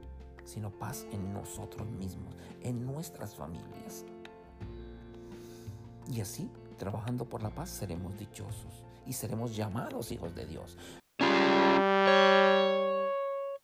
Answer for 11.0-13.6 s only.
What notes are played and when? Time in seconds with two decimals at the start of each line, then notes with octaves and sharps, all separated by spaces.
11.21 G3 C#4 F4
12.07 C#5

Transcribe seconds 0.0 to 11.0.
sino paz en nosotros mismos, en nuestras familias. Y así, trabajando por la paz, seremos dichosos y seremos llamados hijos de Dios.